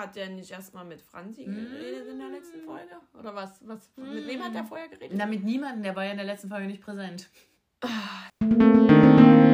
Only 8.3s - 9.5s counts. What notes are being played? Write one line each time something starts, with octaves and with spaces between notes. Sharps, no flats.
A3
A#3
A3 C4
C4
D#3 D4
C4
A#3 C4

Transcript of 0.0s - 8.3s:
Hat der nicht erstmal mit Franzi geredet in der letzten Folge? Oder was? was Mit wem hat der vorher geredet? Na, mit niemandem, der war ja in der letzten Folge nicht präsent.